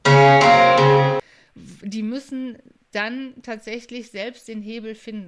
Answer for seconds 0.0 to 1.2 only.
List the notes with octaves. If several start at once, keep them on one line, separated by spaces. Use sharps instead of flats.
C#3 C#4
F#3 A#3 C4
C#3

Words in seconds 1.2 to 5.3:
Die müssen dann tatsächlich selbst den Hebel finden.